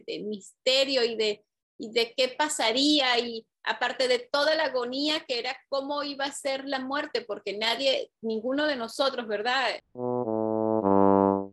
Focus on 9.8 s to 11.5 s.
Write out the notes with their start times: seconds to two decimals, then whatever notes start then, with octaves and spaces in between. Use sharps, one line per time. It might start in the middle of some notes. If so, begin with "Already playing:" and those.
9.97 B2
10.25 A2
10.83 G2